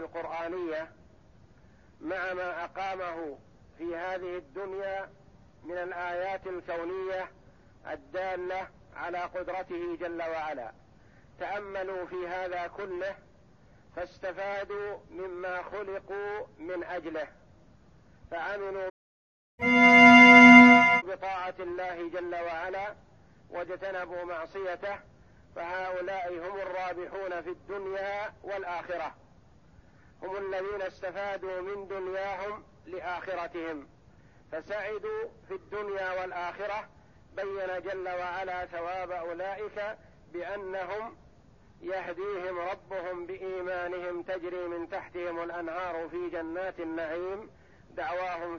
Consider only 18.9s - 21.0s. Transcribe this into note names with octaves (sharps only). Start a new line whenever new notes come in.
B3 F5